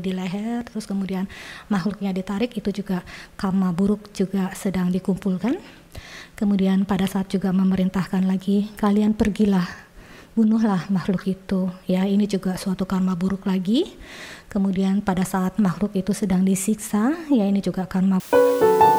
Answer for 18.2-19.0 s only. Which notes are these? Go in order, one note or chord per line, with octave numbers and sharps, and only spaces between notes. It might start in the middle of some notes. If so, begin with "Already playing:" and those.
C#4 B4
F#3 A4
A5